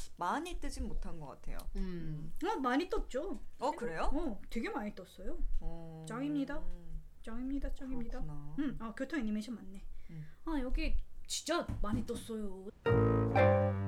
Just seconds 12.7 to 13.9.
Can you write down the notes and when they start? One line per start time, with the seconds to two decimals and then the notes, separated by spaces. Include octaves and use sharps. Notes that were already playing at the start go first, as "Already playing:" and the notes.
12.86 A1 A#4
13.36 G2 C5 D5 G5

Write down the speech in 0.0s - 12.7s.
많이 뜨진 못한 것 같아요. 음. 어 많이 떴죠. 어 그래요? 어 되게 많이 떴어요. 어. 짱입니다. 음, 짱입니다, 짱입니다. 그렇구나. 음, 아 교토 애니메이션 맞네. 음. 아 여기 진짜 많이 떴어요.